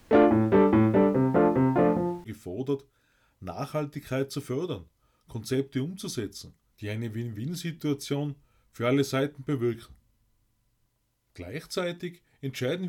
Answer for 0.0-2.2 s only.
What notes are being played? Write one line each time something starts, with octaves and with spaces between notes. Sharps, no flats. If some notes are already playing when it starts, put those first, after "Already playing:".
A3 D4 F4
A2
G3 D4 A4
A2
G3 D4 A4
C3
F3 A3 D4 F4
C3
F3 A3 D4 F4
F3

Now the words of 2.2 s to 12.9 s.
gefordert, Nachhaltigkeit zu fördern, Konzepte umzusetzen die eine Win-Win-Situation für alle Seiten bewirken. Gleichzeitig entscheiden